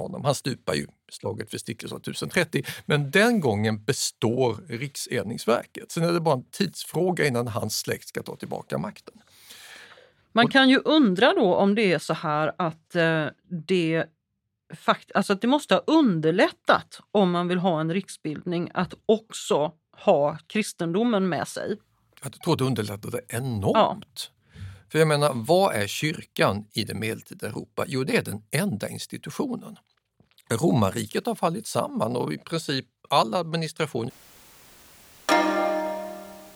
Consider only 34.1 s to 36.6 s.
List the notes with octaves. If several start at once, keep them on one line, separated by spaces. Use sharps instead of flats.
G3 D#4 F4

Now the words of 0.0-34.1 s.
honom, han stupar ju slaget för Stiklestad 1030, men den gången består Rikseningsverket. Sen är det bara en tidsfråga innan hans släkt ska ta tillbaka makten. Man kan ju undra då om det är så här att eh, det fakt alltså det måste ha underlättat om man vill ha en riksbildning att också ha kristendomen med sig. Jag tror det underlättade enormt. För jag menar, vad är kyrkan i det medeltida Europa? Jo, det är den enda institutionen. Romarriket har fallit samman och i princip all administration